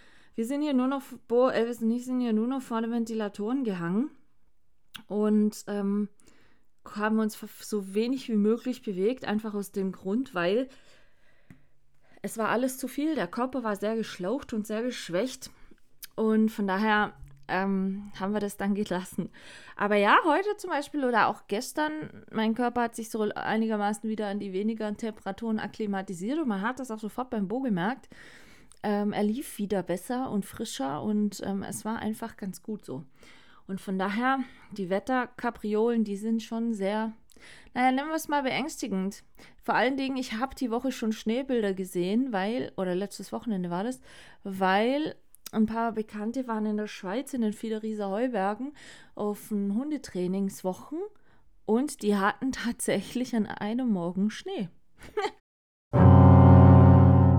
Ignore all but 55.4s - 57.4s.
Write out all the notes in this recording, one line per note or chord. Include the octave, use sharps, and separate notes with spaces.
F#2 C3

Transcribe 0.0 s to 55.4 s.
wir sind hier nur noch, Bo, Elvis und ich sind hier nur noch vor den Ventilatoren gehangen und ähm, haben uns so wenig wie möglich bewegt, einfach aus dem Grund, weil es war alles zu viel. Der Körper war sehr geschlaucht und sehr geschwächt. Und von daher ähm, haben wir das dann gelassen. Aber ja, heute zum Beispiel oder auch gestern, mein Körper hat sich so einigermaßen wieder an die wenigeren Temperaturen akklimatisiert und man hat das auch sofort beim Bo gemerkt. Ähm, er lief wieder besser und frischer und ähm, es war einfach ganz gut so. Und von daher, die Wetterkapriolen, die sind schon sehr, naja, nennen wir es mal beängstigend. Vor allen Dingen, ich habe die Woche schon Schneebilder gesehen, weil, oder letztes Wochenende war das, weil ein paar Bekannte waren in der Schweiz, in den Fiederieser Heubergen, auf Hundetrainingswochen und die hatten tatsächlich an einem Morgen Schnee.